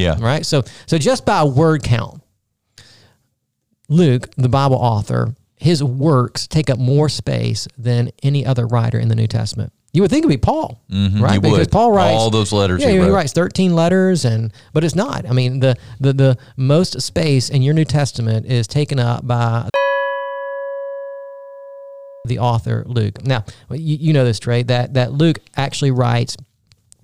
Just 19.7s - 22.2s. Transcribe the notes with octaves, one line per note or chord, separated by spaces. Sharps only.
C#5 B5